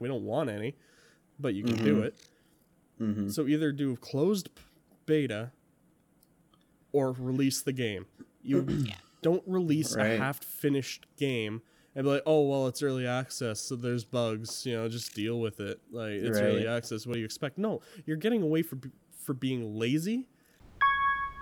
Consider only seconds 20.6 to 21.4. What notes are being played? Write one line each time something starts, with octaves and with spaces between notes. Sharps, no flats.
C#6 G#6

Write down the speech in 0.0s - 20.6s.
We don't want any, but you can do it." Mhm. So either do closed beta or release the game. You don't release a half finished game and be like, "Oh well, it's early access, so there's bugs. You know, just deal with it. Like it's early access. What do you expect?" No, you're getting away for for being lazy